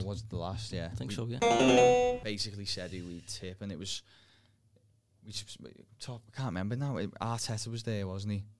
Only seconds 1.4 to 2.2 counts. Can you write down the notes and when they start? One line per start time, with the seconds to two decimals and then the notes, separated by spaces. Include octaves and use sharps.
1.42 A#3
1.51 A#2
1.60 C3
1.69 B2
1.77 B3